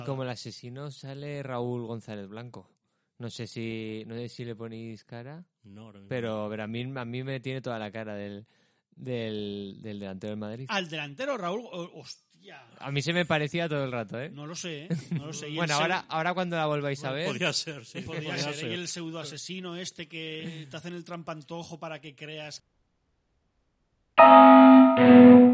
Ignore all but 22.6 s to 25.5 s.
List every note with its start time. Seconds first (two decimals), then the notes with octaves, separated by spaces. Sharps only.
24.19 C4 E5 G#5 A#5 D#6
24.98 G#2 B2 B3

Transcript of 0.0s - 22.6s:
como el asesino sale Raúl González Blanco. No sé si no sé si le ponéis cara, No, ahora mismo. pero, pero a mí a mí me tiene toda la cara del del, del delantero del Madrid. Al delantero, Raúl, hostia, A mí se me parecía todo el rato, ¿eh? no lo sé, ¿eh? no lo sé. Y bueno, ahora ahora cuando la volváis a ver, Podría ser, sí. Podría ser, y el pseudo asesino este que te hacen el trampantojo para que creas